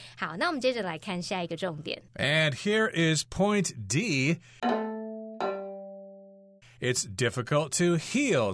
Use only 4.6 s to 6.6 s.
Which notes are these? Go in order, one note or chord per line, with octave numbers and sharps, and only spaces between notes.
B3
A3
G3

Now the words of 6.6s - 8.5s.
it's difficult to heal.